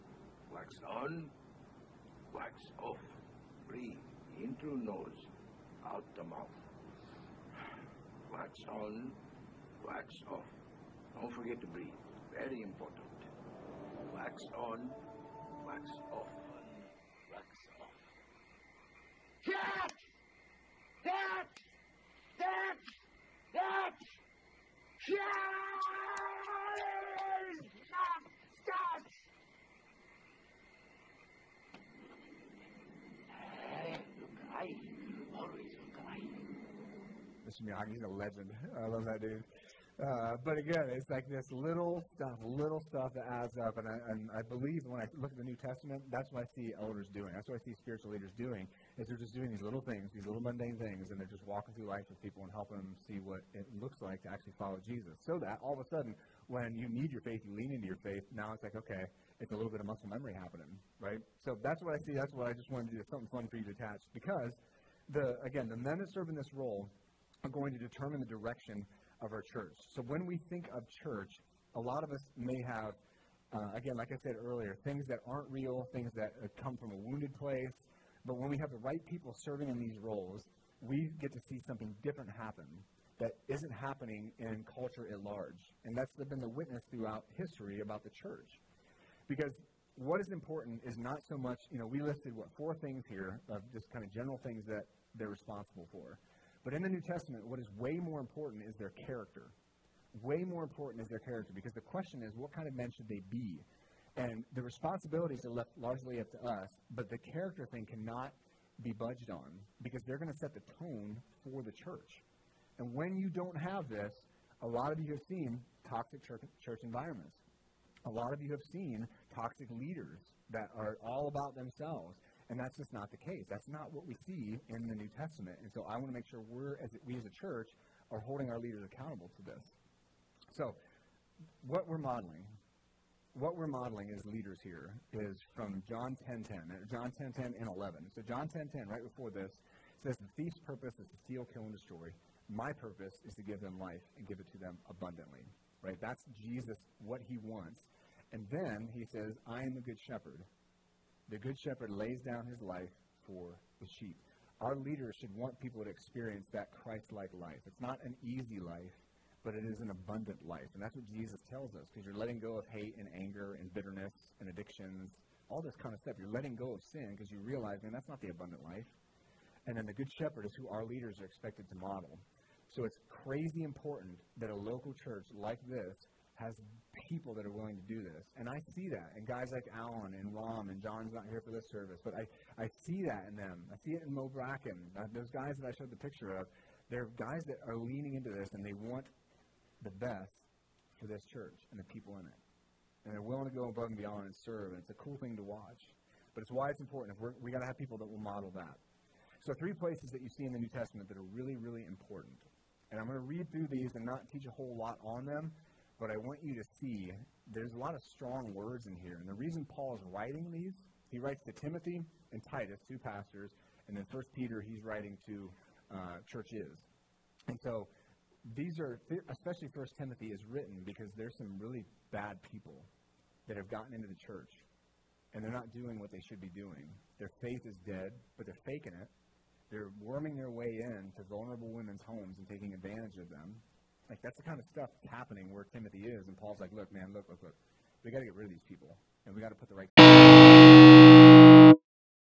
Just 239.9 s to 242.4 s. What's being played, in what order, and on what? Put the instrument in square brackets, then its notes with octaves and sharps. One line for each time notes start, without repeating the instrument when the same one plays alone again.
[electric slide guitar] D#4 B4